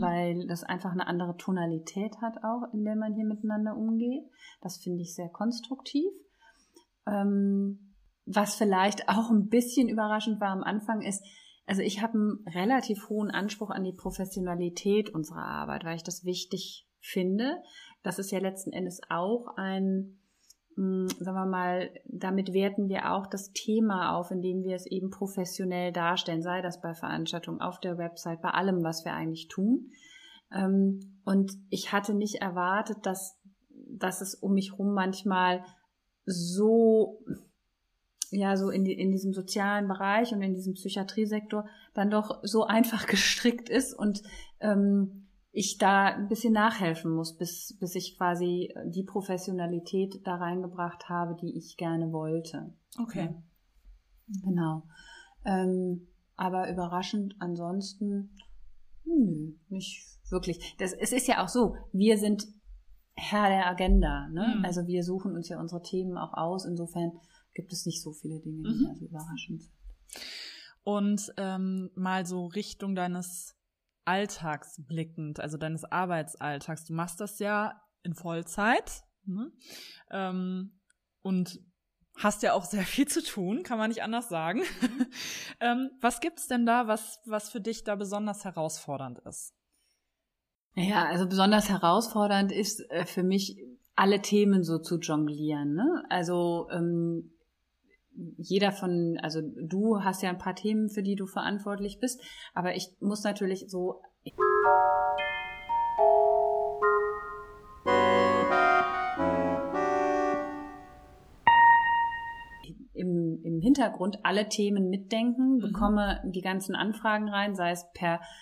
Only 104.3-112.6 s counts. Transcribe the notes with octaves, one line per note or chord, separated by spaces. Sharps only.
F#4 G#4 C6 D#6 E6 G#6
D5 F#5 A#5 D6 F6
A6 C7 D#7 G7
A#5
G#4 E5 F5 G#5 A5
G#4 C6 D#6 F6 A#6
G2 B3 F#4 B4 C#5 C6
F#4 D#5 F5 G5
F#5
F2 C#4 E4
D4 F#4 G4
A#5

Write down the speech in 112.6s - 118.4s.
im, im Hintergrund alle Themen mitdenken, mhm. bekomme die ganzen Anfragen rein, sei es per,